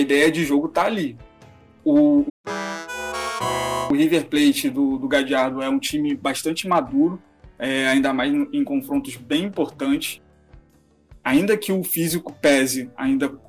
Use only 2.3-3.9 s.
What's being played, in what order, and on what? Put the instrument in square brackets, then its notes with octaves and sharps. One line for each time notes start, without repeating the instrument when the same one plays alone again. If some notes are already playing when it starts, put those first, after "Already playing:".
[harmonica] E3 [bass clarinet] G3 [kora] G#4 E5
[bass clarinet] D2 [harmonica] B4
[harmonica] A3 A#3 C#6
[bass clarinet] D2 [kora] B2 E4 [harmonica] C#5 B5 C6